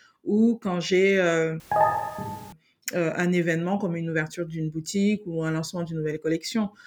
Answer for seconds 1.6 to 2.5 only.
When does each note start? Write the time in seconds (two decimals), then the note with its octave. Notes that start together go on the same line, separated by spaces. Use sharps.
1.71 G#5
1.76 D#5
1.81 A5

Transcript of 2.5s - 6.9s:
un événement comme une ouverture d'une boutique ou un lancement d'une nouvelle collection.